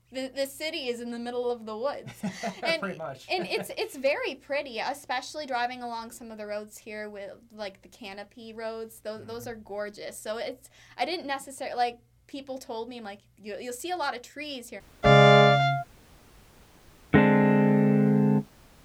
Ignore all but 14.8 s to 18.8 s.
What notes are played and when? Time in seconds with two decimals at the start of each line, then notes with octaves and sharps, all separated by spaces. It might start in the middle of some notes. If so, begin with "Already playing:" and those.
15.05 C#3 G#3 D5 F5
17.14 D3 G#3 C4 D4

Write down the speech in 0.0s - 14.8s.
the, the city is in the middle of the woods. And, Pretty much. and it's it's very pretty, especially driving along some of the roads here with like the canopy roads. Those mm-hmm. those are gorgeous. So it's I didn't necessarily like people told me I'm like you, you'll see a lot of trees here.